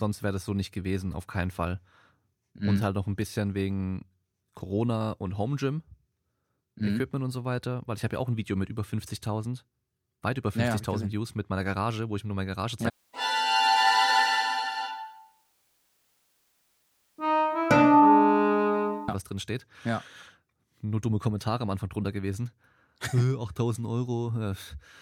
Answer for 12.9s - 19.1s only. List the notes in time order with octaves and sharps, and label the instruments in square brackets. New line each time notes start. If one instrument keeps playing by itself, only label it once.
[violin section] G5 A5 B5 F6 F#6 A6
[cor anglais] D#4
E4
[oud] D4 [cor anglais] D#5
[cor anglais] G#3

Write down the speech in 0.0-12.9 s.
Sonst wäre das so nicht gewesen, auf keinen Fall. Mhm. Und halt noch ein bisschen wegen Corona und Home Gym, mhm. Equipment und so weiter, weil ich habe ja auch ein Video mit über 50.000, weit über 50.000 ja, Views mit meiner Garage, wo ich mir nur meine Garage zeige,